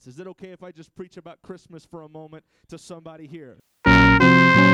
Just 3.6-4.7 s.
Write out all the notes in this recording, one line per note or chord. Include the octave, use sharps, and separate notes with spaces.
A#1 A#2 F#3 C#4 A#4
C3 F3 C4 F#4 C5
A#2 F#3 C#4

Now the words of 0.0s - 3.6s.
Is it okay if I just preach about Christmas for a moment to somebody here?